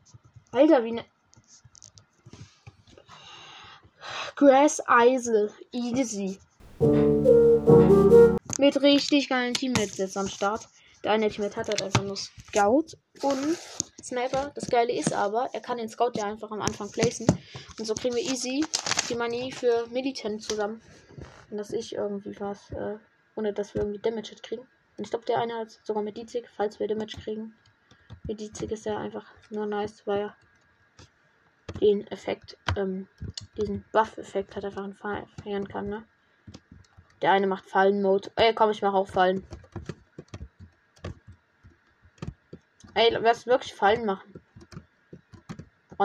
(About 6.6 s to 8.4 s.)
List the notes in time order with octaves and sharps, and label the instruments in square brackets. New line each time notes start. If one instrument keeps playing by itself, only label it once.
[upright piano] D#2 D3 A3 D4 [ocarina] A4 A#4
[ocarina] C5
A#4
[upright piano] D#2 D#3 F#3 A3 [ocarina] A#4
[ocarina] G4
A#4